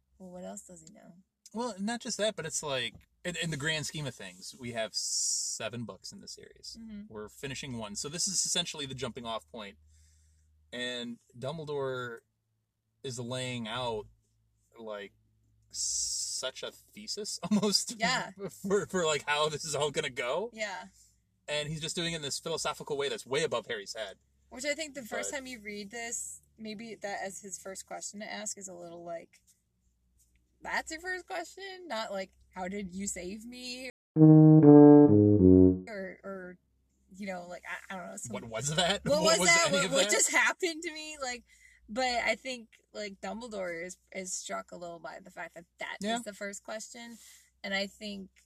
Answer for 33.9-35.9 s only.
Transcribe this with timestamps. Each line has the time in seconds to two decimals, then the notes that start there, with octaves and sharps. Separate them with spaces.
34.17 D#3
34.62 D3
35.08 G#2
35.39 F#2